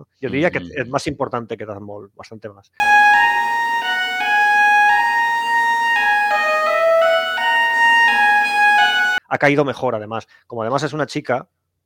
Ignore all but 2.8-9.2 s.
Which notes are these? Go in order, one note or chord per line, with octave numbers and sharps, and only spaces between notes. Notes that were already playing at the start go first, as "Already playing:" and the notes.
Already playing: G#5
A#5
F#5
G#5
A#5
G#5
D#5
E5
F#5
A#5
A#5
G#5
G#5
F#5